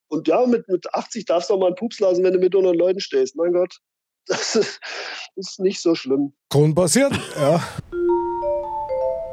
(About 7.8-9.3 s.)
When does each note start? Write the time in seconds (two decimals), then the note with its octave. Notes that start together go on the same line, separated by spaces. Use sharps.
7.92 F4
8.09 A#5
8.42 D5
8.63 A5
8.89 C5
9.01 E5